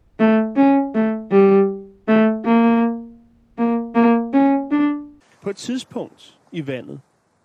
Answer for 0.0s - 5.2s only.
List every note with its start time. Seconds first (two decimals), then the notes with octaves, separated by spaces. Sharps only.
0.20 A3
0.56 C#4
0.95 A3
1.32 G3
2.08 A3
2.45 A#3
3.58 A#3
3.95 A#3
4.33 C#4
4.71 D4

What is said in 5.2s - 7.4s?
På et tidspunkt i vandet,